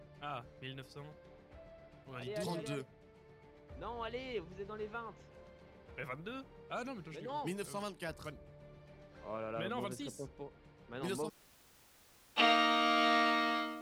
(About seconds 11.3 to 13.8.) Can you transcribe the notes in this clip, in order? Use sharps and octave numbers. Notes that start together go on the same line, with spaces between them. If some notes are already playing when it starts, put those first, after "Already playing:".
A#3 D#4